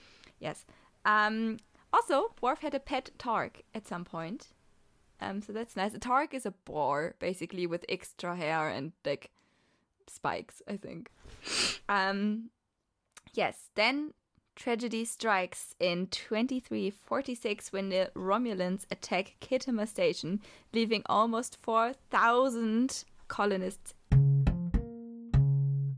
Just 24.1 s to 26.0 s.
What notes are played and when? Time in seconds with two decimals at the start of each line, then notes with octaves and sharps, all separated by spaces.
24.12 C#3
24.47 F3
24.74 A#3
25.34 C#3